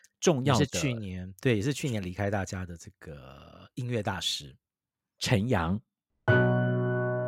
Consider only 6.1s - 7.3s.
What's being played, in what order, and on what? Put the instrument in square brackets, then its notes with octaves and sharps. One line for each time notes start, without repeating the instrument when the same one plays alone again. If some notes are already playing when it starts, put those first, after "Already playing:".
[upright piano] B2 F#3 F#6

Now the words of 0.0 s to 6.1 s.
重要的，是去年对，也是去年离开大家的这个音乐大师陈阳，